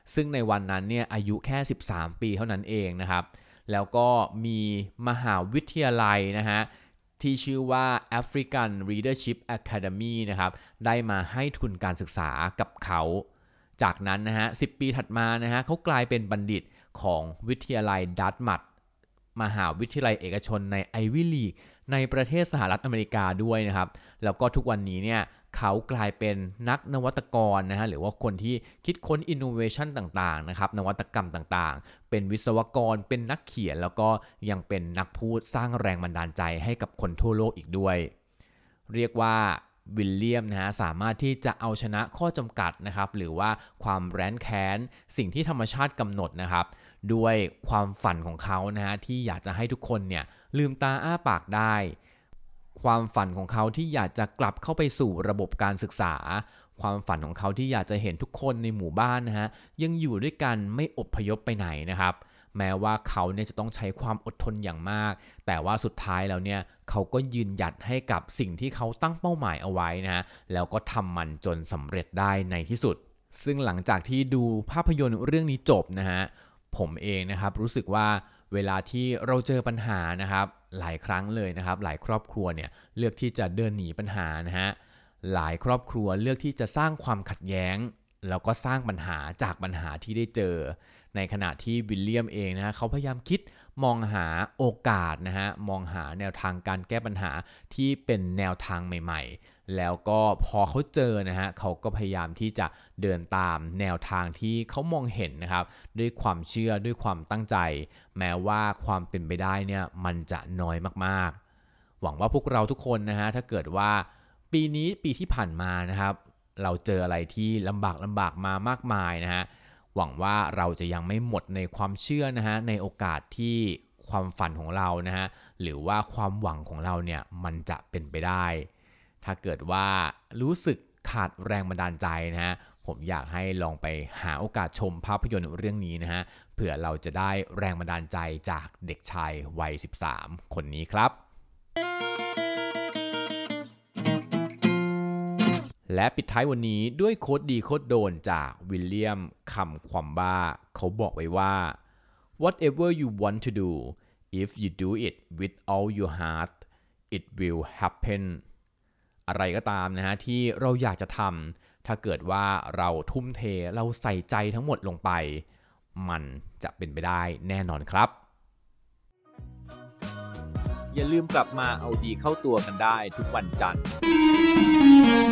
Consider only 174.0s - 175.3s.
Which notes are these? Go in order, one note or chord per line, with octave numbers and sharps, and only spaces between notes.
E4
D#4
E4
D#4
C#4
A#3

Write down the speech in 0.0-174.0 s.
ซึ่งในวันนั้นเนี่ยอายุแค่ 13 ปีเท่านั้นเองนะครับ แล้วก็มีมหาวิทยาลัยนะฮะที่ชื่อว่า African Leadership Academy นะครับ ได้มาให้ทุนการศึกษากับเขา จากนั้นนะฮะ 10 ปีถัดมานะฮะเขากลายเป็นบัณฑิต ของวิทยาลัย Dartmouth มหาวิทยาลัยเอกชนใน Ivy League ในประเทศสหรัฐอเมริกาด้วยนะครับแล้วก็ทุกวันนี้เนี่ยเขากลายเป็นนักนวัตกรนะฮะหรือว่าคนที่คิดค้นอินโนเวชันต่างๆนะครับนวัตกรรมต่างๆ เป็นวิศวกรเป็นนักเขียน แล้วก็ยังเป็นนักพูดสร้างแรงบันดาลใจให้กับคนทั่วโลกอีกด้วยเรียกว่าวิลเลียมนะฮะสามารถที่จะเอาชนะข้อจำกัดนะครับหรือว่าความแร้นแค้นสิ่งที่ธรรมชาติกำหนดนะครับด้วยความฝันของเขานะฮะที่อยากจะให้ทุกคนเนี่ยลืมตาอ้าปากได้ความฝันของเขาที่อยากจะกลับเข้าไปสู่ระบบการศึกษาความฝันของเขาที่อยากจะเห็นทุกคนในหมู่บ้านนะฮะยังอยู่ด้วยกันไม่อพยพไปไหนนะครับแม้ว่าเขาเนี่ยจะต้องใช้ความอดทนอย่างมากแต่ว่าสุดท้ายแล้วเนี่ยเขาก็ยืนหยัดให้กับสิ่งที่เขาตั้งเป้าหมายเอาไว้นะฮะแล้วก็ทำมันจนสำเร็จได้ในที่สุดซึ่งหลังจากที่ดูภาพยนตร์เรื่องนี้จบนะฮะผมเองนะครับรู้สึกว่าเวลาที่เราเจอปัญหานะครับหลายครั้งเลยนะครับ หลายครอบครัวเนี่ยเลือกที่จะเดินหนีปัญหานะฮะหลายครอบครัวเลือกที่จะสร้างความขัดแย้งแล้วก็สร้างปัญหาจากปัญหาที่ได้เจอในขณะที่วิลเลียมเองนะฮะเขาพยายามคิดมองหาโอกาสนะฮะมองหาแนวทางการแก้ปัญหาที่เป็นแนวทางใหม่ ๆ แล้วก็พอเขาเจอนะฮะเขาก็พยายามที่จะเดินตามแนวทางที่เขามองเห็นนะครับด้วยความเชื่อด้วยความตั้งใจแม้ว่าความเป็นไปได้เนี่ยมันจะน้อยมากๆ หวังว่าพวกเราทุกคนนะฮะถ้าเกิดว่าปีนี้ปีที่ผ่านมานะครับเราเจออะไรที่ลำบากลำบากมามากมายนะฮะหวังว่าเราจะยังไม่หมดในความเชื่อนะฮะในโอกาสที่ความฝันของเรานะฮะหรือว่าความหวังของเราเนี่ยมันจะเป็นไปได้ถ้าเกิดว่ารู้สึกขาดแรงบันดาลใจนะฮะผมอยากให้ลองไปหาโอกาสชมภาพยนตร์เรื่องนี้นะฮะเผื่อเราจะได้แรงบันดาลใจจากเด็กชายวัย 13 คนนี้ครับ และปิดท้ายวันนี้ด้วยโค้ดดีโค้ดโดนจากวิลเลียมคำความบ้าเขาบอกไว้ว่า whatever you want to do if you do it with all your heart it will happen อะไรก็ตามนะฮะที่เราอยากจะทำถ้าเกิดว่าเราทุ่มเทเราใส่ใจทั้งหมดลงไปมันจะเป็นไปได้แน่นอนครับอย่าลืมกลับมาเอาดีเข้าตัวกันได้ทุกวันจันทร์